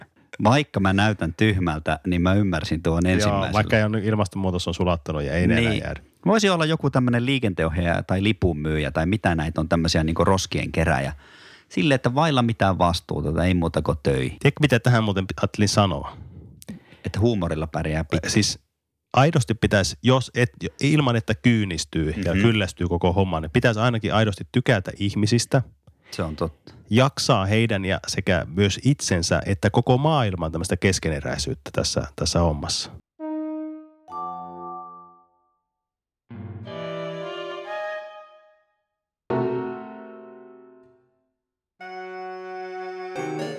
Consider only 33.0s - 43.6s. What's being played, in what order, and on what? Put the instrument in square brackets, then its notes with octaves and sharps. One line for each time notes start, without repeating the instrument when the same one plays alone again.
[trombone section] D#4
[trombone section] F2 [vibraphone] F#5 A5 D6
[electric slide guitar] G2 A#2
[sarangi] E3 [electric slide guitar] G4 D#5 [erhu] D5
[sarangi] F4
[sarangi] D#5 [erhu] G#5
[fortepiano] C3 A3 F#4 A#4
[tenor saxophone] F#3 [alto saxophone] F#5
[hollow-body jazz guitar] C3 D#3 G4 [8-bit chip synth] C5 C#7
[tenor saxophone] G#3 [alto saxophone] A#3 [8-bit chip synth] C#5 D5